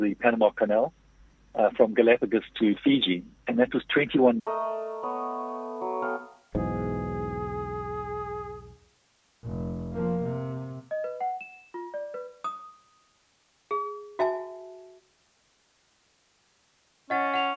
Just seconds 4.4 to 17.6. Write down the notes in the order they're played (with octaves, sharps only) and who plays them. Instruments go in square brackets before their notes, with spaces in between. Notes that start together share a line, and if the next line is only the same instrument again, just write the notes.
[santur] A3 A#4 D#5 D#6
B3 C#5
F#3
B3 A4 F5 G5
[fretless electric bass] B1 E2 G#2 [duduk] G#4
[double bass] F1
F3 A#3
C3
[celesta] D#5
B4
F#5
E7
F4
D5
B4
[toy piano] D#6
G#4
F#4 E5 G#5 A5
[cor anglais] C#4 [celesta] D#5 F#5 A6
[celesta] F#5 F7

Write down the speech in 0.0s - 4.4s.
the Panama Canal uh, from Galapagos to Fiji, and that was 21